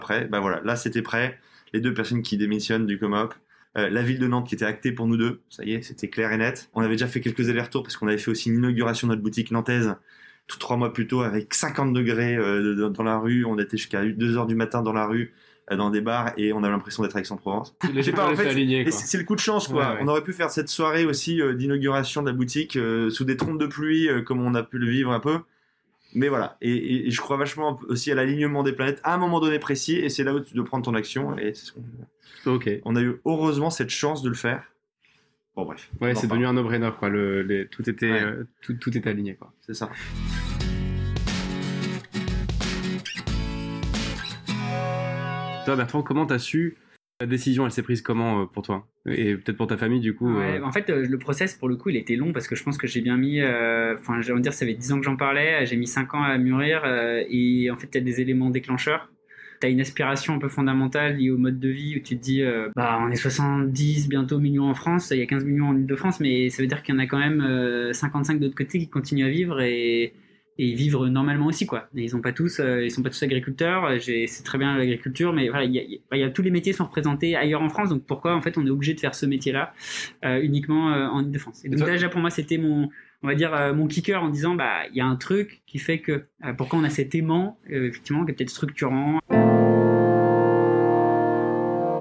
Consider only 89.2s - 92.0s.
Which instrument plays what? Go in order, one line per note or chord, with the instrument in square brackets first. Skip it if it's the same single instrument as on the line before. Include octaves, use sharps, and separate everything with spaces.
[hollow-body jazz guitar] A#2 A3 C4 [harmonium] D#3 F3 A#3 [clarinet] F4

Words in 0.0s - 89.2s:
prêtes. Bah voilà, là c'était prêt. Les deux personnes qui démissionnent du Comop. Euh, la ville de Nantes qui était actée pour nous deux. Ça y est, c'était clair et net. On avait déjà fait quelques allers-retours parce qu'on avait fait aussi une inauguration de notre boutique nantaise tout trois mois plus tôt avec 50 degrés euh, dans- la rue. On était jusqu'à 2 heures du matin dans la rue, euh, dans des bars et on avait l'impression d'être Aix-en-Provence. Sais pas, en fait, c'est c'est le coup de chance, quoi. Ouais, ouais. On aurait pu faire cette soirée aussi euh, d'inauguration de la boutique euh, sous des trompes de pluie, euh, comme on a pu le vivre un peu. Mais voilà. Et, et- et je crois vachement aussi à l'alignement des planètes à un moment donné précis, et c'est là où tu dois prendre ton action. Et c'est ce qu'on- Ok. on a eu heureusement cette chance de le faire. Bon bref. Ouais, On c'est devenu un no-brainer quoi. Le, les, tout était, Ouais. euh, tout, tout était aligné quoi. C'est ça. Toi, Bertrand, comment t'as su La décision, elle s'est prise comment euh, pour toi? Et peut-être pour ta famille, du coup Ouais, euh, En fait, euh, le process, pour le coup, il était long parce que je pense que j'ai bien mis. euh, Enfin, j'ai envie de dire, ça fait 10 ans que j'en parlais. J'ai mis 5 ans à mûrir. euh, et en fait, il y a des éléments déclencheurs. T'as une aspiration un peu fondamentale liée au mode de vie où tu te dis, euh, bah, on est 70, bientôt millions en France. Il y a 15 millions en Ile-de-France, mais ça veut dire qu'il y en a quand même euh, 55 d'autre côté qui continuent à vivre et et vivent normalement aussi quoi. Et ils ont pas tous, euh, ils sont pas tous agriculteurs. J'ai, c'est très bien l'agriculture, mais voilà, il y y a- tous les métiers sont représentés ailleurs en France. Donc pourquoi en fait on est obligé de faire ce métier-là euh, uniquement euh, en Ile-de-France Et donc déjà pour moi c'était mon, on va dire euh, mon kicker en disant bah il y a un truc qui fait que euh, pourquoi on a cet aimant euh, effectivement qui est peut-être structurant.